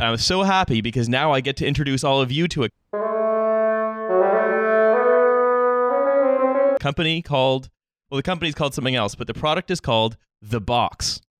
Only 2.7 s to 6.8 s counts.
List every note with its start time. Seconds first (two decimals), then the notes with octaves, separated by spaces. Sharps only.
2.94 G#3
3.01 A3
4.09 F#3
4.21 G3
4.34 A3
4.94 B3
5.90 C#4
6.06 C#4
6.22 C4
6.38 C4
6.55 C#4